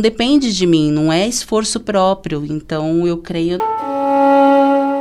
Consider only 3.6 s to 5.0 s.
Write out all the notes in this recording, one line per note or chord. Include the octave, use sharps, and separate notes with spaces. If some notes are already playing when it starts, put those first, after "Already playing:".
Already playing: A4
C#4